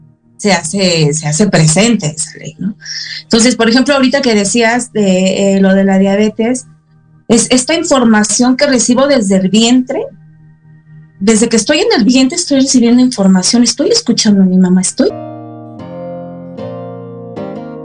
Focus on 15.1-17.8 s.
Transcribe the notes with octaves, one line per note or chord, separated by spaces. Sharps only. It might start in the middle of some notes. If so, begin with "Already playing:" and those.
Already playing: A#2 A#3 D#4 D#5
F2 C3 F3
A#2 F3 A#3 C4 C5
D#2 D#3 G3 C4 G4
A#3 A#4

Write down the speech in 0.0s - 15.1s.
se hace, se hace presente esa ley, ¿no? Entonces, por ejemplo, ahorita que decías de eh, lo de la diabetes, es esta información que recibo desde el vientre, desde que estoy en el vientre estoy recibiendo información, estoy escuchando a mi mamá, estoy